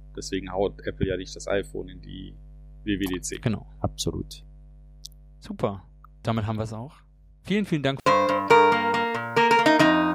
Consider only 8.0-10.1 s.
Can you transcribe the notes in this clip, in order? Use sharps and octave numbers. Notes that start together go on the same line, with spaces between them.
G2 C5
G2
G2 A#4
A#3
A#3
A#2
A#3 A#4
A#4
A#3
D#4
F2 D#4